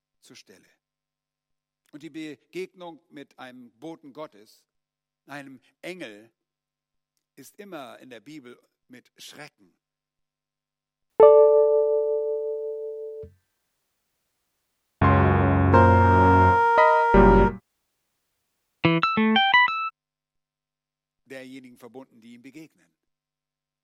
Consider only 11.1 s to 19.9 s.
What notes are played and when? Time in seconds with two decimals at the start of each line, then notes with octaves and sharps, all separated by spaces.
11.20 A4 D5
15.01 C#2 F#2 C6
15.73 A#2 A#4 C5 C6
16.78 D#5 B5 B6
17.14 F#1 A#2 F#3 G3
18.85 E3
19.03 E6
19.17 A3
19.36 G5
19.54 B5
19.68 E6